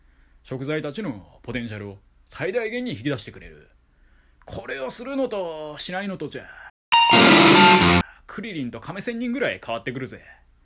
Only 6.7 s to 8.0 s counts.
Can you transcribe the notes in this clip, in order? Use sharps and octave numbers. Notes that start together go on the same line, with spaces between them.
A#5
G3 A3 A#3 C4 C#4 F4
D3 G3 E4 F4
F#3 A5
F2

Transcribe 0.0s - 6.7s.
食材たちのポテンシャルを最大限に引き出してくれる。これをするのとしないのとじゃ、